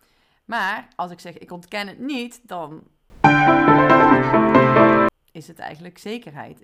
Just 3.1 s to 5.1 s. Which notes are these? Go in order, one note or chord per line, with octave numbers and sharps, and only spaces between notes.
D3 G5
C4 E4
D3 A4
C5
C4 E4 C5
A4
C3
A3 E4
C3 C5
A3 E4 D5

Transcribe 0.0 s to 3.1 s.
Maar als ik zeg ik ontken het niet, dan